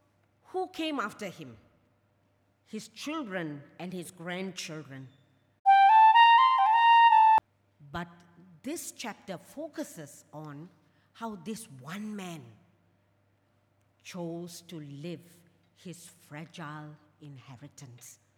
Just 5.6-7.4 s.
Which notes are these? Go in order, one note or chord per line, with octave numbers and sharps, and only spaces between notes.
G5
A5
A#5
C6
G5
A5
A#5
A5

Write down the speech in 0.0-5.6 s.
who came after him, his children and his grandchildren.